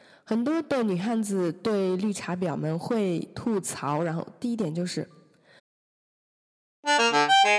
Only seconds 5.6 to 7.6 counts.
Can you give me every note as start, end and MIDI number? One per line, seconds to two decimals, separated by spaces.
6.86 6.98 62
6.98 7.07 58
7.13 7.23 50
7.29 7.43 79
7.44 7.55 56